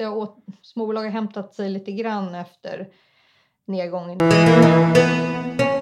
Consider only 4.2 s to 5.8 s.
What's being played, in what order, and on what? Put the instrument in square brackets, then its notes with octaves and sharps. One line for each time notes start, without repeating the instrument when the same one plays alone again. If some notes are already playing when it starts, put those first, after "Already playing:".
Already playing: [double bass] E3
[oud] G#3
A#3
D#4
B3
C#4